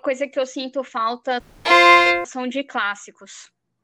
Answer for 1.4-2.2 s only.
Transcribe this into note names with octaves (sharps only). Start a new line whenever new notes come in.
F4 C5